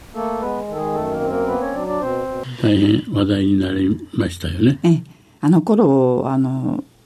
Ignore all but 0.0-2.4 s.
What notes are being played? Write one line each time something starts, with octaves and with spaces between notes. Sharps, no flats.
A3 A#3 A4
G#3 B3 B4
D#3 A4
G#3 G#4
F#2 A3 A4
A#3 A#4
C4
A#3 A#4
A#3 B3 B4
C#4 C#5
F#3 D4 D5
D4 D5
B2 C4 C5
B2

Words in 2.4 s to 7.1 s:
大変話題になりましたよね。え。あの頃、あの、